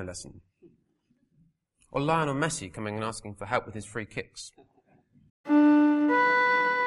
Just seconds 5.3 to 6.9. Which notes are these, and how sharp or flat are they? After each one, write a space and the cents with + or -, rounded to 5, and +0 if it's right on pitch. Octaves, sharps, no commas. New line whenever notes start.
D4 +20
B4 +5